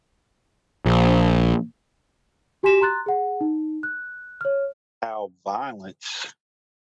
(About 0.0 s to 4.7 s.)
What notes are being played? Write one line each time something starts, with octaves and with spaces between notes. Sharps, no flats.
A#1
F#4 G4 G#5 C6 B6 E7
A#5 C6 F#6 A6
G#4 F#5
D#4
F#6
C#5 F6